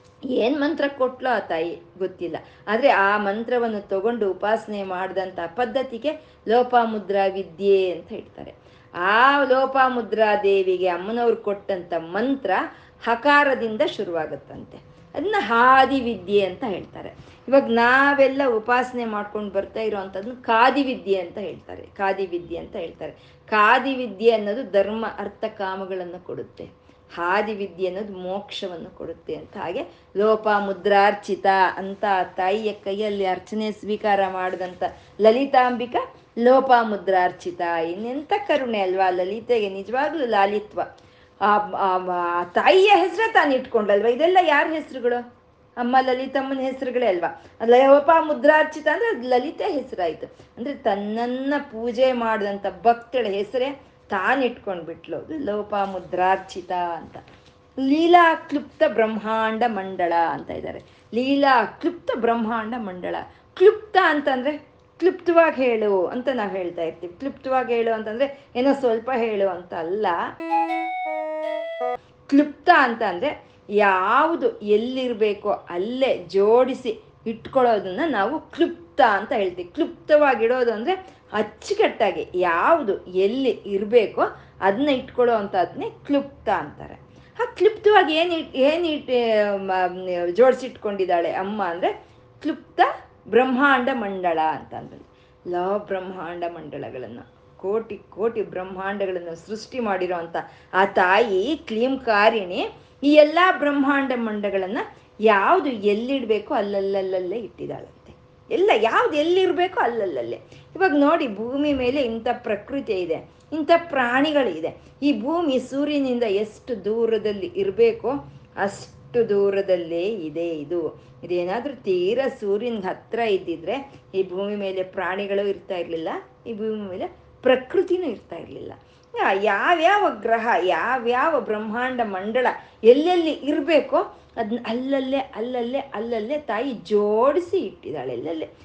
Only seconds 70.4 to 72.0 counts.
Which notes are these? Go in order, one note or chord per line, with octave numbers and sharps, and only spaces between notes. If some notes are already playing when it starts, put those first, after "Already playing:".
Already playing: E4
G#5
F#5
D#4
E5
B3